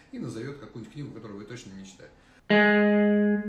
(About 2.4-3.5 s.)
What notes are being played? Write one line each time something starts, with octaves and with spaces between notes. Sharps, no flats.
G#3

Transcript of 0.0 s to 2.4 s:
и назовет какую-нибудь книгу, которую вы точно не читали.